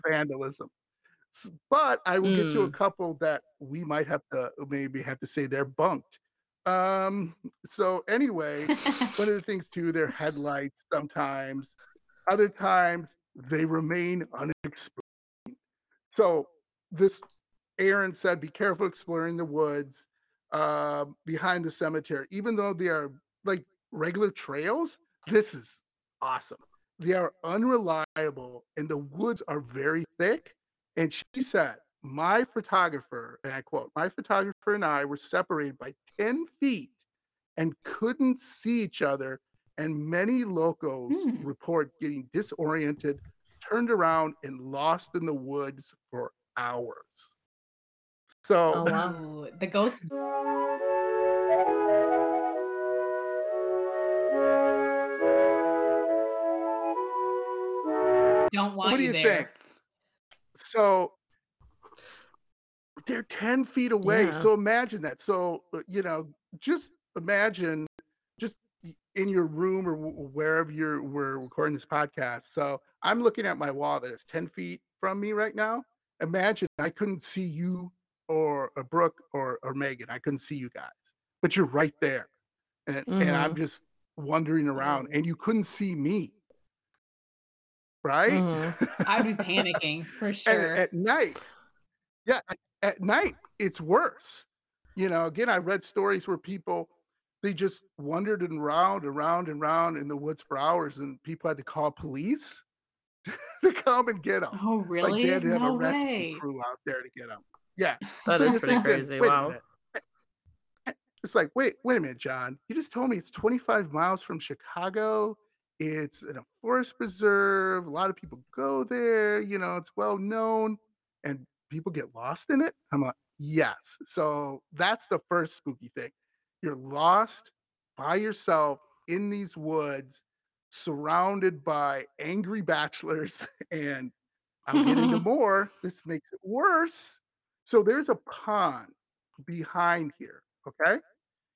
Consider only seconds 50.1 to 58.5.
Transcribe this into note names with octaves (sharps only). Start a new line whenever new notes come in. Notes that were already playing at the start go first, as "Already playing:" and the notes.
Already playing: C#4 G#4 C#5
F#5
G#5
A5
B5
A5
F#4 A4 C#5
E5
F#5
E4 G#4 B4 G#5
D#5
F#5
G#5
F#5
F#5
F#4 B4 D#5
F#4 A4 C#5
D#5
C#4 G#4 C#5
C#5
E4 G#4 B4
E5
E4 A4 C#5
F#5
A5
G#5
F#4 B4 B5
D#4 F#4 A4
G#5